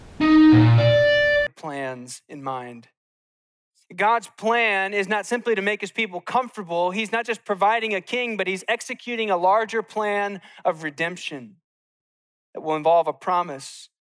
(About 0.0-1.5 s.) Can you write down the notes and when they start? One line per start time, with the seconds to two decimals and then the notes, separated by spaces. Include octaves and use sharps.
0.21 D#4
0.52 A#2
0.78 D5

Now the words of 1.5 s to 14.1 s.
plans in mind. God's plan is not simply to make his people comfortable. He's not just providing a king, but he's executing a larger plan of redemption that will involve a promise